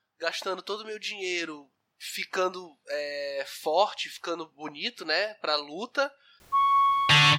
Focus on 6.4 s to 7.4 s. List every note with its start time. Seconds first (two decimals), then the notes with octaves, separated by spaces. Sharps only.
6.53 C#6
7.10 D3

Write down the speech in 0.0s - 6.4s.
gastando todo o meu dinheiro, ficando é, forte, ficando bonito, né, pra luta.